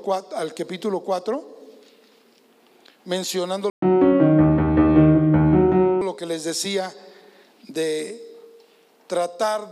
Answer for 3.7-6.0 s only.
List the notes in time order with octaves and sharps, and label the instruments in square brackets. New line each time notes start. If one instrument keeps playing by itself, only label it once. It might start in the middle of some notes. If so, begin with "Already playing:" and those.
[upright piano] F#3
C#4
D#3
D#2
D#2
D#2
D#3
D#3
D#2
F#3
F#3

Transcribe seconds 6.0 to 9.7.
lo que les decía de tratar